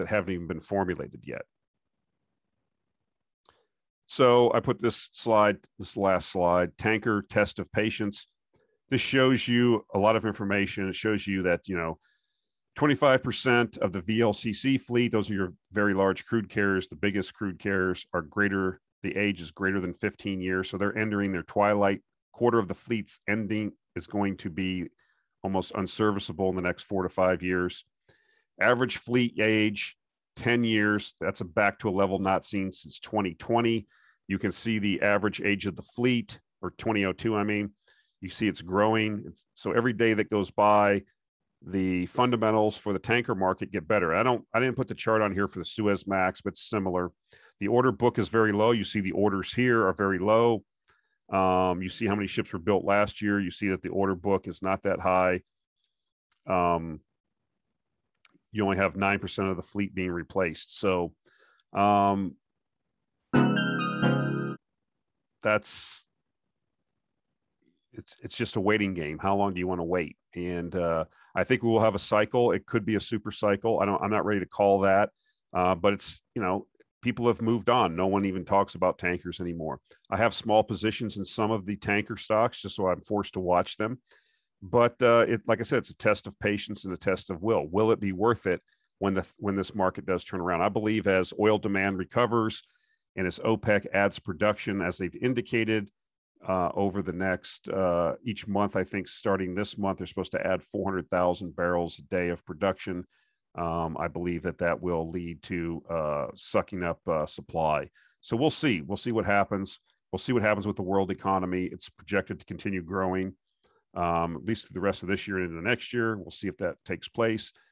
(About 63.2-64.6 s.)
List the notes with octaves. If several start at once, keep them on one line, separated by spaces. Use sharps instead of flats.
C#3 F3 G#3 B3 D#4 E6 F#6
F6 G6
D#6 F6
C#3 F3 G#3 B3 F6 G6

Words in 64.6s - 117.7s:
that's it's it's just a waiting game. How long do you want to wait? And uh, I think we will have a cycle. It could be a super cycle. I don't. I'm not ready to call that, uh, but it's you know people have moved on. No one even talks about tankers anymore. I have small positions in some of the tanker stocks just so I'm forced to watch them. But uh, it, like I said, it's a test of patience and a test of will. Will it be worth it when the when this market does turn around? I believe as oil demand recovers and as OPEC adds production, as they've indicated uh, over the next uh, each month, I think starting this month, they're supposed to add 400,000 barrels a day of production um, I believe that that will lead to uh, sucking up uh, supply. So we'll see. We'll see what happens. We'll see what happens with the world economy. It's projected to continue growing, um, at least through the rest of this year and into the next year. We'll see if that takes place.